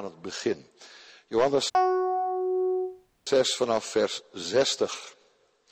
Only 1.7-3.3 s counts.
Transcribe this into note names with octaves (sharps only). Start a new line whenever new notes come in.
F#4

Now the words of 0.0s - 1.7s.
het begin. Johannes